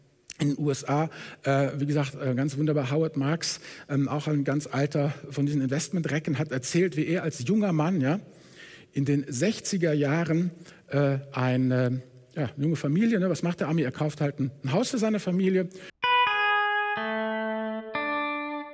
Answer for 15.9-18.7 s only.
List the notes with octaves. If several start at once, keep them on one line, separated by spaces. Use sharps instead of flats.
B4
G#4
A3
D4